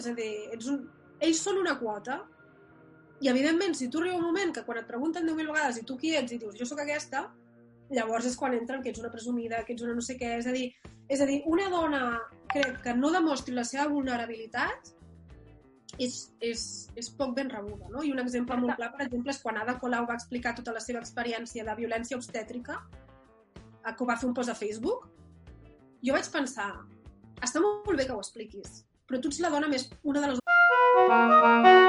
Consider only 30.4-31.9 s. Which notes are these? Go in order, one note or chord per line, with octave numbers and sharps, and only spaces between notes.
F5
B4
F#4
A#3
D#5
A#3
F#4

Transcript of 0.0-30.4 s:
És a dir, ets un... ells són una quota i, evidentment, si tu arriba un moment que quan et pregunten 10.000 vegades i tu qui ets i dius jo sóc aquesta, llavors és quan entren que ets una presumida, que ets una no sé què. És a dir, és a dir una dona crec que no demostri la seva vulnerabilitat és, és, és poc ben rebuda. No? I un exemple molt clar, per exemple, és quan Ada Colau va explicar tota la seva experiència de violència obstètrica, eh, que ho va fer un post a Facebook, jo vaig pensar, està molt bé que ho expliquis, però tu ets la dona més, una de les